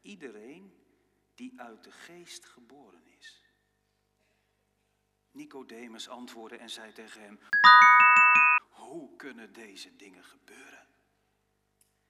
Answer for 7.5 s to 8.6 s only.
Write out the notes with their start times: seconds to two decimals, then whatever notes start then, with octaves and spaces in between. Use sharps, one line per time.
7.53 G#6
7.64 B5 D#6 F#6 A#6
7.82 C#7
8.00 E7
8.17 E7
8.35 D#7